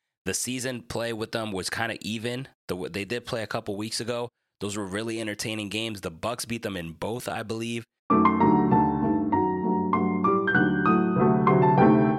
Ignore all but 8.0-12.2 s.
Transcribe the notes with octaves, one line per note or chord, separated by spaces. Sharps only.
F#2 D#3 A3 D6
C6
D#2 D3 F#3 A3 A#5
D#2 D3 A3 A5
G2 D#3 A3
F#2 D#3 F#3 A#5
G2 F#3 A3
G2 F#3 A3 C6
A2 G3 D6
G6
D#2 D3 F#3 A3 F#6
A2 F#3 A3 D#6
D2 C3 F#3 A3
D2 C3 F#3 C6
A5
D2 C3 D#3 A3 G5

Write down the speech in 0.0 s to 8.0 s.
The season play with them was kind of even. The, they did play a couple weeks ago. Those were really entertaining games. The Bucks beat them in both, I believe.